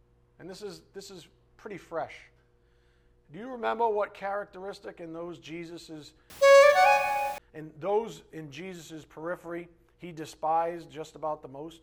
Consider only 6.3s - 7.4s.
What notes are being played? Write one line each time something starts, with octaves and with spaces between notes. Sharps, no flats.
C#5
D5
F#5
G#5